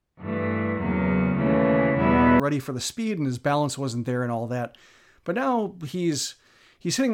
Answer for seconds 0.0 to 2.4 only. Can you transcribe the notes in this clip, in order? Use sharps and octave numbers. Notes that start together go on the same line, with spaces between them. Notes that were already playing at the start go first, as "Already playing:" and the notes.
G2 E3 A3
E2 C#3 F#3 A#3
D#2 C#3 E3 A3 C#4
E2 B2 G3 B3 E4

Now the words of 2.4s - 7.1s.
ready for the speed and his balance wasn't there and all that. But now he's he's hitting